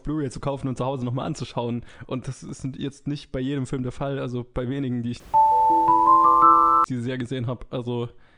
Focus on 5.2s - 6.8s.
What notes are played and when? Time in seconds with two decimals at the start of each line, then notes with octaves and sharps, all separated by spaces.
5.33 D5 A5
5.51 B4
5.70 E4
5.87 E4 B5
6.06 D5 C6
6.24 B4 D6
6.42 E4 E6
6.61 E4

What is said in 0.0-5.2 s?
Blu-ray zu kaufen und zu Hause nochmal anzuschauen. Und das ist jetzt nicht bei jedem Film der Fall, also bei wenigen, die ich